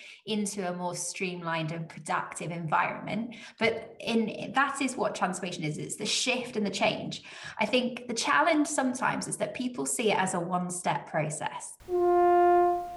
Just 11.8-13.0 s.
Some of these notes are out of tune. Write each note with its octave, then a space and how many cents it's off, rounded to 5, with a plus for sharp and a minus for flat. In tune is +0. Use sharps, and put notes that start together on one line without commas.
F4 +15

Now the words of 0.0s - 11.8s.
into a more streamlined and productive environment. But in that is what transformation is. It's the shift and the change. I think the challenge sometimes is that people see it as a one-step process.